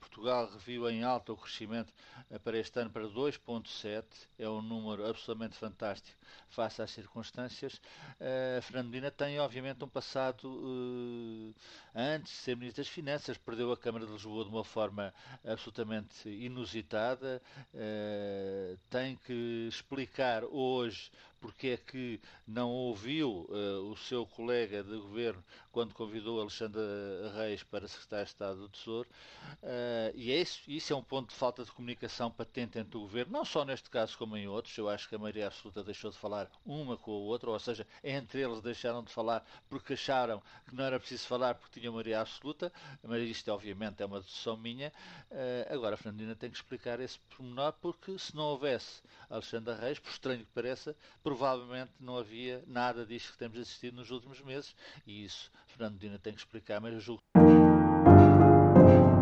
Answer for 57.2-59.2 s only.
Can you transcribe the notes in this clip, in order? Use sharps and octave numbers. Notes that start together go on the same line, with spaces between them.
F2 D#3 A#3
G1 G2 D3 G3 F4 G#4
F4 G#4
G1 F2 C3 F3 G#4 C5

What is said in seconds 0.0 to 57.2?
Portugal reviu em alta o crescimento para este ano para 2,7. É um número absolutamente fantástico face às circunstâncias. Fernando Medina tem, obviamente, um passado antes de ser Ministro das Finanças, perdeu a Câmara de Lisboa de uma forma absolutamente inusitada, uh, tem que explicar hoje porque é que não ouviu uh, o seu colega de governo quando convidou Alexandre Reis para secretário de Estado do Tesouro. Uh, e é isso, isso é um ponto de falta de comunicação patente entre o governo, não só neste caso como em outros. Eu acho que a maioria absoluta deixou de falar uma com a outra, ou seja, entre eles deixaram de falar porque acharam que não era preciso falar porque tinha maioria absoluta, mas isto obviamente é uma decisão minha. Uh, agora a Fernandina tem que explicar esse pormenor porque se não houvesse Alexandre Reis, por estranho que pareça, provavelmente não havia nada disto que temos assistido nos últimos meses e isso Fernando Dina tem que explicar, mas eu julgo